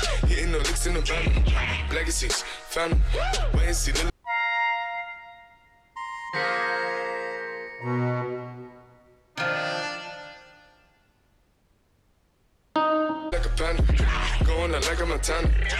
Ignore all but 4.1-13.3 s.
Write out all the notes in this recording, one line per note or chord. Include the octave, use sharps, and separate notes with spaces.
F5 A#5
A#5 C6
F3 A#3 G#4 C5 A#5 A#6 B6 C#7
B2 A#5
D#3 F3 D4
D#4